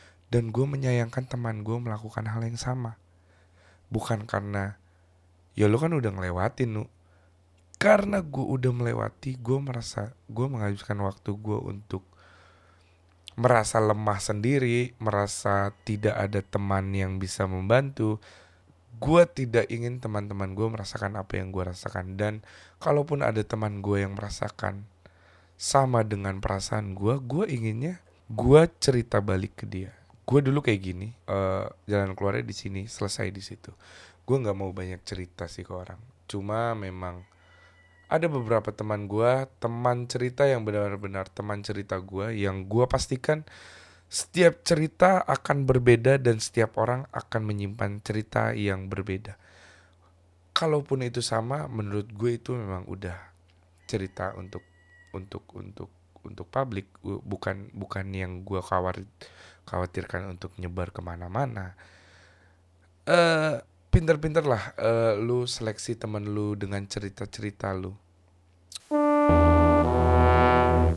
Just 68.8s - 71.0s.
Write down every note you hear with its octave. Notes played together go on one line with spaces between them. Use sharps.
D4
E2
B2